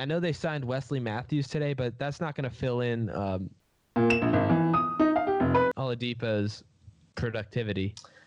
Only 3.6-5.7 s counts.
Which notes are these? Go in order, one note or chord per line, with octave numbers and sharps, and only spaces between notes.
A#2
E7
A#1
G#1
E3
D#6
D#4
F5
G4
F1
B4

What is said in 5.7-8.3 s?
Oladipo's productivity.